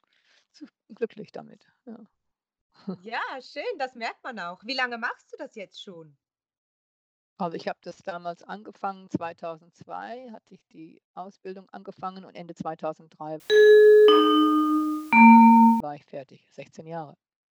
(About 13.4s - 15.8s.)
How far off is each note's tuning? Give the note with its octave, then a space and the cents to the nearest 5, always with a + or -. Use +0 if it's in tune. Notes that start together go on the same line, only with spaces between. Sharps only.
G#4 +35
D#4 -30
A#3 -30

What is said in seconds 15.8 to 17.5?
war ich fertig, 16 Jahre.